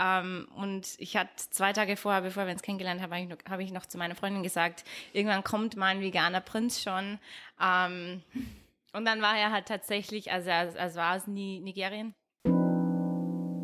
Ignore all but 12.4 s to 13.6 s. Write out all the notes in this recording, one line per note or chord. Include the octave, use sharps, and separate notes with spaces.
F3 C4 D4 D#4 B4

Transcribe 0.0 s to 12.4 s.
Ähm, und ich hatte zwei Tage vorher, bevor wir uns kennengelernt haben, habe ich, noch, hab ich noch zu meiner Freundin gesagt, irgendwann kommt mein veganer Prinz schon. Ähm, und dann war er halt tatsächlich, also er, also war aus Nigerien.